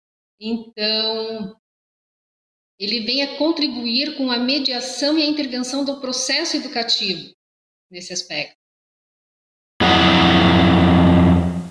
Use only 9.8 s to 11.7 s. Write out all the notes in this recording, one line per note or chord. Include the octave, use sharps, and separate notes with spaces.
F2 F#3 E4 G#4 F#5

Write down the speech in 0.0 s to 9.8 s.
Então, ele vem a contribuir com a mediação e a intervenção do processo educativo nesse aspecto.